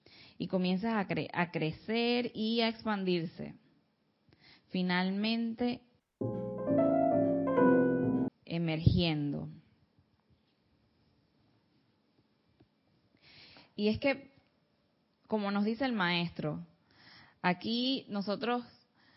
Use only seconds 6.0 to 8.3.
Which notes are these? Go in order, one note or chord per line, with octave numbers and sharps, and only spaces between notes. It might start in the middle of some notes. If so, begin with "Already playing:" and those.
B1 B2 G#3 C5
C5
A1 A2 E3 B3 D5
E5
F5
E5
A1 A2 F3 D5
C5
C2 C3 F3 B3 B4
C2 B2 A3